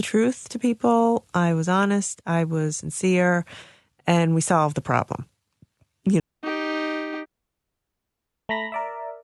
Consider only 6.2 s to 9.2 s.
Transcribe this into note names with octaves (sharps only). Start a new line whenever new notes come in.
D#4 G4
A3 A#5 B5 A#6
A#4 D5 E5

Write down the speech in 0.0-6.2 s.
truth to people. I was honest. I was sincere, and we solved the problem. You